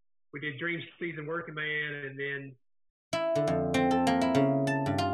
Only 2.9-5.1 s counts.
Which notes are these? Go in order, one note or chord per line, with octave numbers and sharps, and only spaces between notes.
E4
D3
F2
C4
A4
A#3
E4
C#3
A5
G2
F4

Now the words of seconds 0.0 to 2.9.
We did Dream Season Working Man, and then